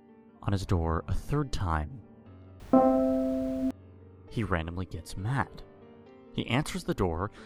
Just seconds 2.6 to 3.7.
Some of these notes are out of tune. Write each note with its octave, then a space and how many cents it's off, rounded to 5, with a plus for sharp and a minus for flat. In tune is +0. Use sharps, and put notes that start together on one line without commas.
C4 +0 E5 +0